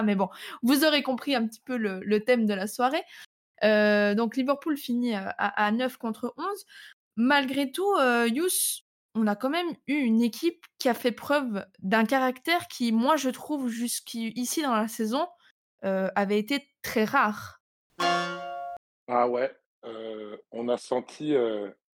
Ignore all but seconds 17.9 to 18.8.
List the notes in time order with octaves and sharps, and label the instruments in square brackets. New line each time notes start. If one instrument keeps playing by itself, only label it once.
[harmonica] F3 [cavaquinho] C#5 F5 C#6